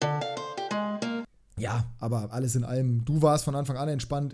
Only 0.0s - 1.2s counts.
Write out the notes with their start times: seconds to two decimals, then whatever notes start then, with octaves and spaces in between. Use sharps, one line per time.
0.02 D3
0.21 F5
0.37 C5
0.57 G4
0.71 G#3
1.02 A#3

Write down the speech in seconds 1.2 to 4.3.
ja, aber alles in allem, du warst von Anfang an entspannt.